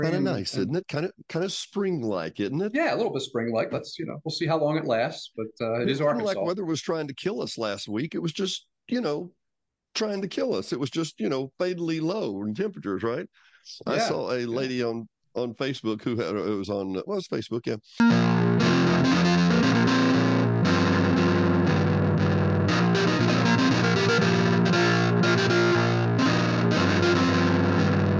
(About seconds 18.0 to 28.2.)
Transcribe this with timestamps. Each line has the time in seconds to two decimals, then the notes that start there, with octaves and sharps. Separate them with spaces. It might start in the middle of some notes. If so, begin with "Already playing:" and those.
Already playing: A#3
18.10 A#2 F3
18.60 F2 C3 F3 A#3
18.73 C4
18.86 D#4
19.04 C4
19.11 F2 C3 F3 D#4
19.25 F4
19.38 C4
19.50 A#3
19.63 A#2 F3 C4
19.75 A#3
19.87 C4
20.14 A#2 F3
20.65 G2 F3 C4
21.16 G2 F3
21.67 G2 D#3
22.18 G2 D#3
22.68 A#2 F3 D#4
22.95 G4
23.07 D#4
23.19 A#2 F3 F4
23.28 D#4
23.32 C4
23.45 A#3
23.58 C4
23.71 A#2 F3 D#4
23.83 A#4
23.96 G4
24.09 A#4
24.21 A#2 F3 G4
24.65 G4
24.73 A#2 F3 F4
25.23 A#2 F3 F4
25.38 G4
25.50 F4
25.75 A#2 F3
26.18 C4
26.25 A#2 F3 D#4
26.71 D#4
26.76 G2 F3 C4
26.89 D#4
27.02 F4
27.15 C4
27.27 G2
27.32 F3
27.79 G2 D#3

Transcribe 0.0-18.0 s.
Kind of nice, and, isn't it? Kind of, kind of spring-like, isn't it? Yeah, a little bit spring-like. Let's, you know, we'll see how long it lasts, but uh, it is Arkansas. Like weather was trying to kill us last week. It was just, you know, trying to kill us. It was just, you know, fatally low in temperatures, right? Yeah, I saw a lady yeah. on on Facebook who had it was on well, it was Facebook, yeah,